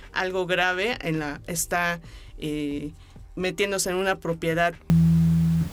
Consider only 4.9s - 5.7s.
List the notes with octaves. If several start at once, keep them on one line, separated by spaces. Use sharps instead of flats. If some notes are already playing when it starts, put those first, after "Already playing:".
Already playing: E2 E3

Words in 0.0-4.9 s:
algo grave, en la, está eh, metiéndose en una propiedad